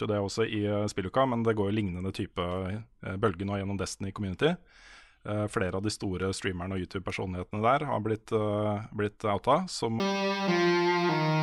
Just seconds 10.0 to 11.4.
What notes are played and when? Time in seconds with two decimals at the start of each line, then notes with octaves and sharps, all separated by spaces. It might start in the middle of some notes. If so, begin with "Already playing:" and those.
Already playing: G3
10.48 F3
11.09 D#3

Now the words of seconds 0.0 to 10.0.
jo det også i uh, spilluka, men det går jo lignende type uh, bølge nå gjennom Destiny Community. Flere av de store streamerne og YouTube-personlighetene der har blitt, blitt outa som